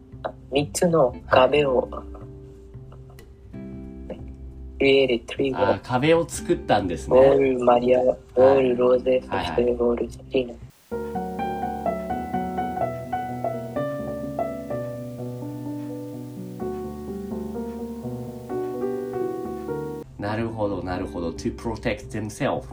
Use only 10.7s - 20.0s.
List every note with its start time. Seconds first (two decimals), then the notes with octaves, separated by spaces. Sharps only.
10.91 D2 A#4
11.15 F#3 F#5
11.39 D2 G5
11.62 D2 F#5
11.86 F#3 E5
12.10 E2 F#5
12.34 F#3 F#5
12.57 E2 F#5
12.76 F#5
12.81 B2 E5
13.05 B2
13.12 F#5
13.28 B2
13.44 E5
13.52 A#3
13.76 C#3 D5
13.99 D2
14.07 D5
14.23 C#3
14.39 E5
14.47 B3
14.70 B2 D5
14.94 B2
15.18 B2
15.42 D4
15.66 D4
15.89 B3
16.13 B2
16.37 F#3
16.60 D2 F#4
16.84 D2
17.08 G3
17.31 D2
17.55 A#3
17.79 A#3
18.03 B2
18.26 B2
18.49 D4 F#4
18.74 B3
18.81 G4
18.97 B3
19.13 F#4
19.21 E3
19.45 D2 F#4
19.68 D3 A#4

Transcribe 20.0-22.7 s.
なるほど、なるほど。to protect themselves.